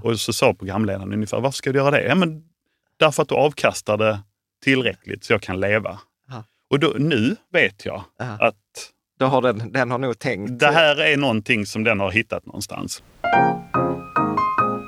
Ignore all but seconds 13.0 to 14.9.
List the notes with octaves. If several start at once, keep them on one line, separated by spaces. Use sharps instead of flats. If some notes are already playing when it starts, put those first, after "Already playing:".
F5
C#3 F3 A#3 G5
F2 C#3 F3 C4 D#6
G#2 D#3 A#3 D#6
C6
A#2 G#3 C4 D#6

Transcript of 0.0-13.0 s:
Och så sa programledaren ungefär, varför ska du göra det? Ja, men därför att du avkastar det tillräckligt så jag kan leva. Ja. Och då, nu vet jag Ja. att Då har den, den har nog tänkt... det här är någonting som den har hittat någonstans.